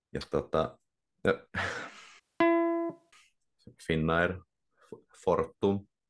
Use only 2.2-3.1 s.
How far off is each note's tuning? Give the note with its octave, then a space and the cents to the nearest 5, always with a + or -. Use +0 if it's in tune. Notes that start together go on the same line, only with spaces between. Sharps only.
E4 +35